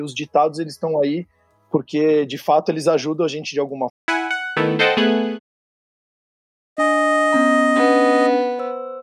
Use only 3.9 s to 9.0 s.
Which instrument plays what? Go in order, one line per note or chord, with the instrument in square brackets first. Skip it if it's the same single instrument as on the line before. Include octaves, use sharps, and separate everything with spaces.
[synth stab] E4 F#5 G#5
F#5
D#3 A3 B3 E4
A4 C5 D#5 F#5 G5 A5
A3 B3 G#4 F#6 G#6
[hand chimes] D4 G#5 [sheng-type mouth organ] D#5
[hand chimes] B3 C#4 A#5
[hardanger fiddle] B3 [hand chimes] C#4 D4
[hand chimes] C5 E6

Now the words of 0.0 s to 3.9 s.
os ditados eles estão aí porque de fato eles ajudam a gente de alguma